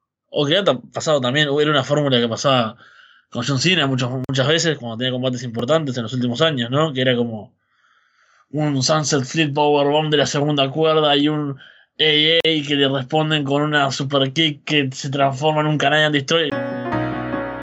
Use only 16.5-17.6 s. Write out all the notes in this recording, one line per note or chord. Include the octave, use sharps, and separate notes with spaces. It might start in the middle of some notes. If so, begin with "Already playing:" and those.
B2 C#4
B2
F4
B1 D#4
B2
B2 C#4